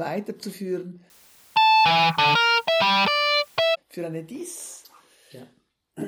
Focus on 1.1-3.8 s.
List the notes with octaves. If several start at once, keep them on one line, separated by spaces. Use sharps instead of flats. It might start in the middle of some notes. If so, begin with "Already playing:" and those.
A5
E3
D3
A#4
E5
G3
D5
E5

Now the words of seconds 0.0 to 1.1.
weiterzuführen